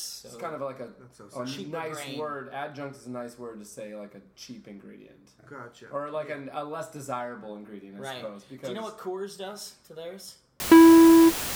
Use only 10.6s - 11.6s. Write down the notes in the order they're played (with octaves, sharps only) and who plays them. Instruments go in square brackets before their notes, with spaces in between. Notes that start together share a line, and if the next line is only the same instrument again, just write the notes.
[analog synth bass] E4